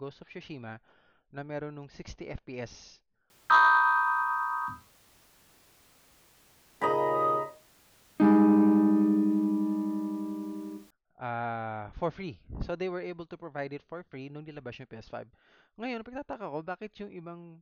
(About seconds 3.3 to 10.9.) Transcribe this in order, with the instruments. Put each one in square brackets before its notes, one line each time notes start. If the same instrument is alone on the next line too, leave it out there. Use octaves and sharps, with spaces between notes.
[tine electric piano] A#5 B5 C#6 D#6 E6 G6
[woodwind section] D#2 A#2 C#3 [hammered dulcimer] D#5 A#5 B5
[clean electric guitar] G3 G#3 D#4